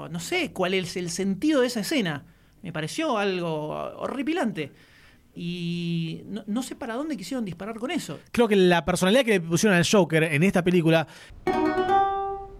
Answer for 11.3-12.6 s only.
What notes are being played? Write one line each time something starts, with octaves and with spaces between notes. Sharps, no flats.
F#4
D#4
F#4
F#4
G4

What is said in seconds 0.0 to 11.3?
o no sé cuál es el sentido de esa escena? Me pareció algo horripilante. Y no, no sé para dónde quisieron disparar con eso. Creo que la personalidad que le pusieron al Joker en esta película